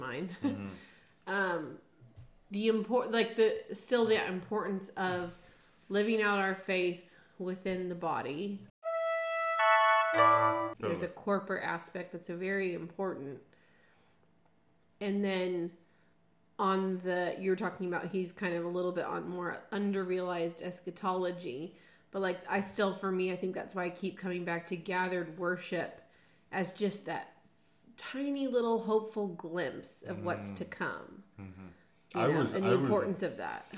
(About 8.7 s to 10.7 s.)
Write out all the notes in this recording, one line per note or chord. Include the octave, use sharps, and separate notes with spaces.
E5
A5 C#6 F#6
A2 E4 D5